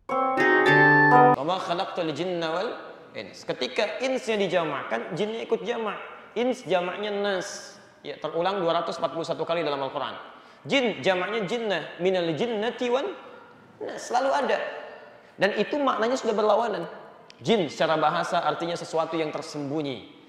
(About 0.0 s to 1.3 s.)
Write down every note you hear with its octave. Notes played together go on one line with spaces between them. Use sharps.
C4 C#5
D#4 F#4 G#4
D3 G4 A5 D6
B3 A#4 D#5